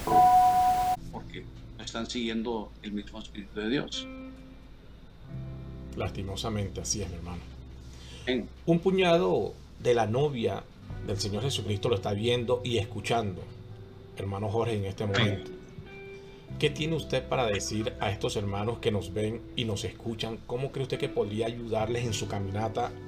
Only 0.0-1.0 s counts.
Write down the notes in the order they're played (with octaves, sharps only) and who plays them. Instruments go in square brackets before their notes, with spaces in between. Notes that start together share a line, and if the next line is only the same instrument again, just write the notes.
[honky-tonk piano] F#5 B5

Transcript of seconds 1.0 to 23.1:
porque no están siguiendo el mismo Espíritu de Dios. Lastimosamente, así es, mi hermano. Un puñado de la novia del Señor Jesucristo lo está viendo y escuchando, hermano Jorge, en este momento. ¿Qué tiene usted para decir a estos hermanos que nos ven y nos escuchan? ¿Cómo cree usted que podría ayudarles en su caminata